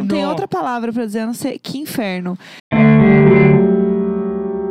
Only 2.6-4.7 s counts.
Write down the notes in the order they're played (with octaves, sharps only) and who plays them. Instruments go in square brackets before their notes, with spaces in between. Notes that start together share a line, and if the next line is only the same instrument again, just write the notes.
[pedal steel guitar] D3 [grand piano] A3
[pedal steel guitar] D3 [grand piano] G3
[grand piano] G3
[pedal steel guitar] D3 [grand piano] F#3